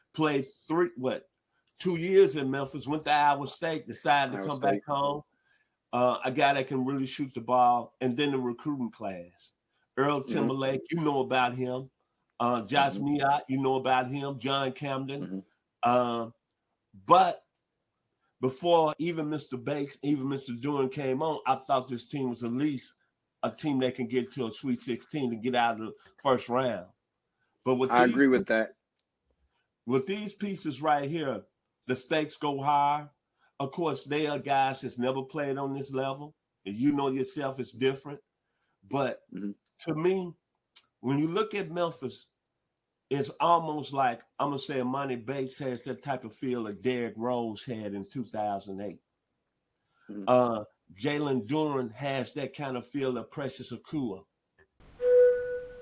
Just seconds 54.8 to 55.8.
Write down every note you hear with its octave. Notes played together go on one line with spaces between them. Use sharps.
B4